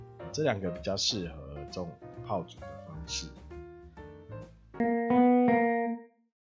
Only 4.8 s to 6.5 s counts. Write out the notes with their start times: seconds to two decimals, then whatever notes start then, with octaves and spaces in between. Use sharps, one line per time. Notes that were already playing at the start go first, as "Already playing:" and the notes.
Already playing: A#3
5.10 B3
5.48 A#3